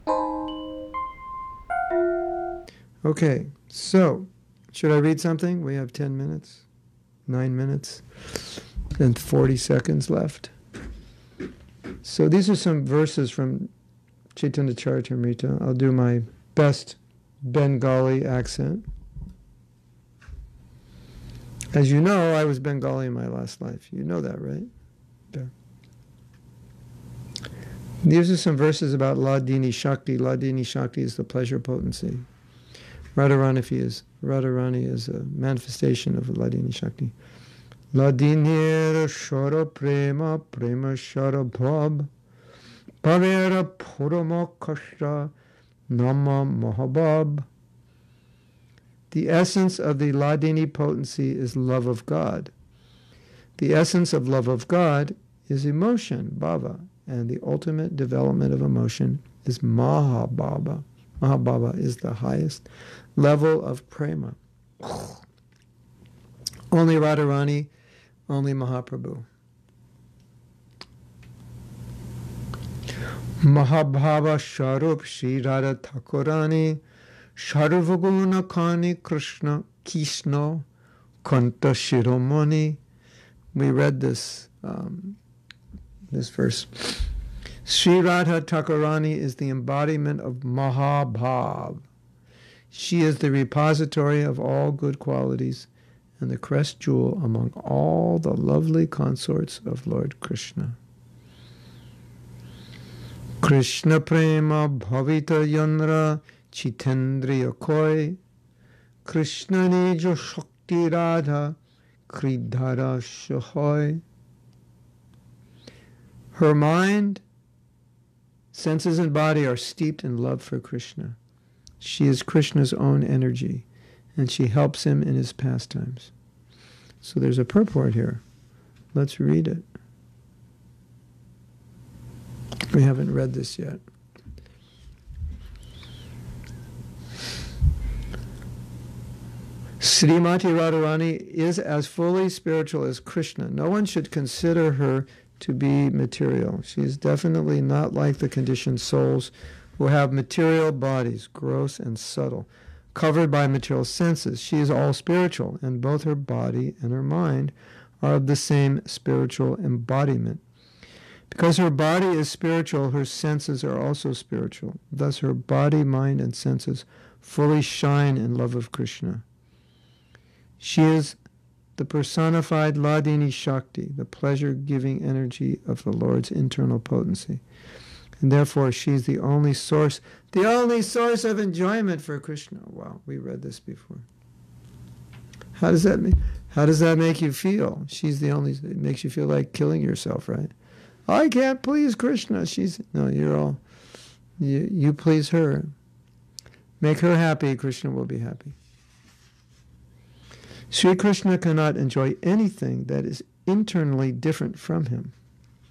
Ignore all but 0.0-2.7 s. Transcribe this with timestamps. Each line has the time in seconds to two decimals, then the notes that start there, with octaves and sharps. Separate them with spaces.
0.07 D#4 C5 G#5 A5 B5
0.48 F#7
0.94 C6
1.70 F5 F#5
1.90 F4 E5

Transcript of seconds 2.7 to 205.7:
Okay, so should I read something? We have 10 minutes, 9 minutes, and 40 seconds left. So these are some verses from Chaitanya Charitamrita. I'll do my best Bengali accent. As you know, I was Bengali in my last life. You know that, right? Yeah. These are some verses about Hladini Shakti. Hladini Shakti is the pleasure potency. Radharani is Radharani is a manifestation of Hladini Shakti. Hladinir er Shara Prema Prema Shara Bhab Bhavera Purama Kashra Nama Mahabab. The essence of the Hladini potency is love of God. The essence of love of God is emotion, bhava, and the ultimate development of emotion is Mahabhava. Mahabhava is the highest level of prema. Only Radharani, only Mahaprabhu. Mahabhava Sharup Sri Radha Thakurani Sarvaguna Kani Krishna Kishno Kanta Shiromani. We read this um, this verse. Sri Radha Thakurani is the embodiment of Mahabhav. She is the repository of all good qualities and the crest jewel among all the lovely consorts of Lord Krishna. Krishna prema bhavita yanra chitendriya koi Krishna nijo shakti radha kridhara. Her mind, senses, and body are steeped in love for Krishna. She is Krishna's own energy, and she helps him in his pastimes. So there's a purport here. Let's read it. We haven't read this yet. Srimati Radharani is as fully spiritual as Krishna. No one should consider her to be material. She is definitely not like the conditioned souls who have material bodies, gross and subtle, covered by material senses. She is all spiritual, and both her body and her mind are of the same spiritual embodiment. Because her body is spiritual, her senses are also spiritual. Thus, her body, mind, and senses fully shine in love of Krishna. She is the personified Hladini Shakti, the pleasure giving energy of the Lord's internal potency. And therefore, she's the only source, the only source of enjoyment for Krishna. Wow, we read this before. How does that make, how does that make you feel? She's the only, it makes you feel like killing yourself, right? I can't please Krishna. She's, no, you're all, you, you please her. Make her happy, Krishna will be happy. Sri Krishna cannot enjoy anything that is internally different from him.